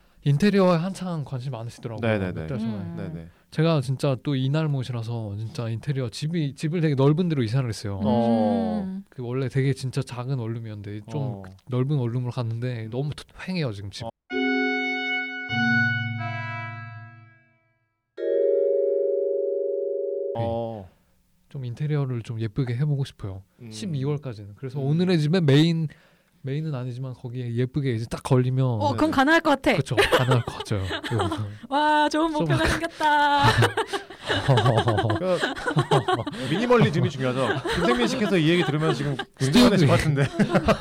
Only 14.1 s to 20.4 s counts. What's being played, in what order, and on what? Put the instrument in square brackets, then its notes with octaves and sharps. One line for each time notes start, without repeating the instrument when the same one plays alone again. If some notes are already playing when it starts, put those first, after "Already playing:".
[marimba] C4 F#4 G#4 [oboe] F#5
[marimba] A2 C3 A#3 [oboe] F#5
[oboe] E4 [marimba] F5
[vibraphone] F4 G4 G#4 A#4 C#5 D#5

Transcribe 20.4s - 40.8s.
어. 좀 인테리어를 좀 예쁘게 해보고 싶어요. 음. 12월까지는. 그래서 음. 오늘의 집에 메인 메인은 아니지만 거기에 예쁘게 이제 딱 걸리면 어, 그건 네. 가능할 것 같아. 그렇죠 가능할 것 같아요. 와, 좋은 목표가 생겼다. 그러니까 미니멀리즘이 중요하죠. 김생민 씨께서 이 얘기 들으면 지금 굉장히 것 같은데.